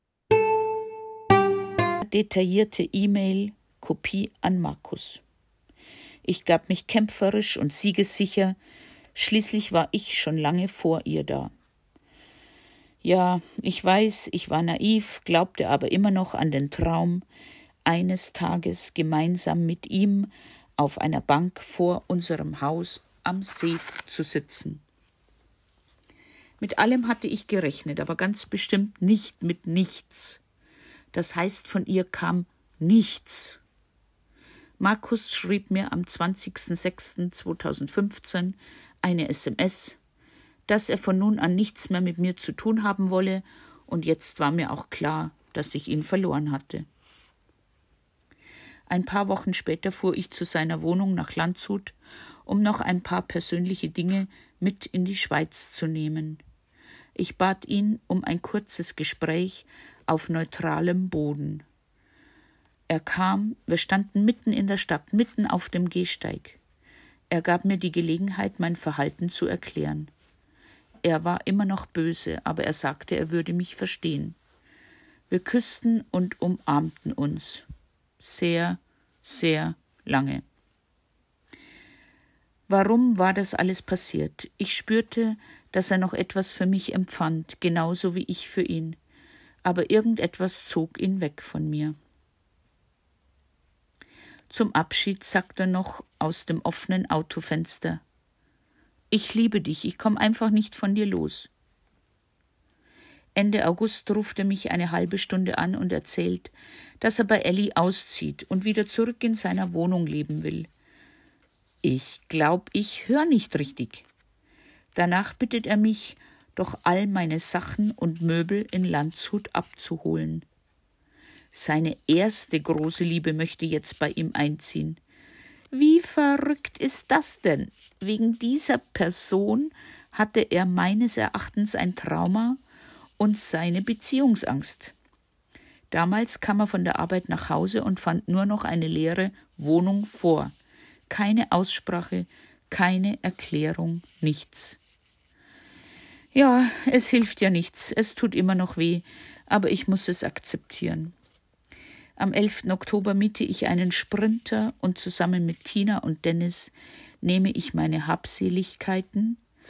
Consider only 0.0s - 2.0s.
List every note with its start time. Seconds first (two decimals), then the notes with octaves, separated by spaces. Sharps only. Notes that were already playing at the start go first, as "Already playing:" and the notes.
0.31 A4
1.30 G4
1.79 F4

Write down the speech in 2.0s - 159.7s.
detaillierte E-Mail, Kopie an Markus. Ich gab mich kämpferisch und siegessicher, schließlich war ich schon lange vor ihr da. Ja, ich weiß, ich war naiv, glaubte aber immer noch an den Traum, eines Tages gemeinsam mit ihm auf einer Bank vor unserem Haus am See zu sitzen. Mit allem hatte ich gerechnet, aber ganz bestimmt nicht mit nichts. Das heißt, von ihr kam nichts. Markus schrieb mir am 20.06.2015 eine SMS, dass er von nun an nichts mehr mit mir zu tun haben wolle, und jetzt war mir auch klar, dass ich ihn verloren hatte. Ein paar Wochen später fuhr ich zu seiner Wohnung nach Landshut, um noch ein paar persönliche Dinge mit in die Schweiz zu nehmen. Ich bat ihn um ein kurzes Gespräch auf neutralem Boden. Er kam, wir standen mitten in der Stadt, mitten auf dem Gehsteig. Er gab mir die Gelegenheit, mein Verhalten zu erklären. Er war immer noch böse, aber er sagte, er würde mich verstehen. Wir küssten und umarmten uns sehr, sehr lange. Warum war das alles passiert? Ich spürte, dass er noch etwas für mich empfand, genauso wie ich für ihn, aber irgendetwas zog ihn weg von mir. Zum Abschied sagte er noch aus dem offenen Autofenster Ich liebe dich, ich komme einfach nicht von dir los. Ende August ruft er mich eine halbe Stunde an und erzählt, dass er bei Ellie auszieht und wieder zurück in seiner Wohnung leben will. Ich glaub, ich hör nicht richtig. Danach bittet er mich, doch all meine Sachen und Möbel in Landshut abzuholen. Seine erste große Liebe möchte jetzt bei ihm einziehen. Wie verrückt ist das denn? Wegen dieser Person hatte er meines Erachtens ein Trauma und seine Beziehungsangst. Damals kam er von der Arbeit nach Hause und fand nur noch eine leere Wohnung vor. Keine Aussprache, keine Erklärung, nichts. Ja, es hilft ja nichts, es tut immer noch weh, aber ich muss es akzeptieren. Am 11. Oktober miete ich einen Sprinter und zusammen mit Tina und Dennis nehme ich meine Habseligkeiten,